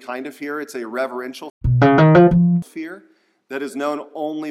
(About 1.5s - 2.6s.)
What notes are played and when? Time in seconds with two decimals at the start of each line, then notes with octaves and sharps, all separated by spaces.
1.64 B2
1.81 C#3
1.98 D#3
2.15 F3
2.31 F3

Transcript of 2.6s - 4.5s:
fear that is known only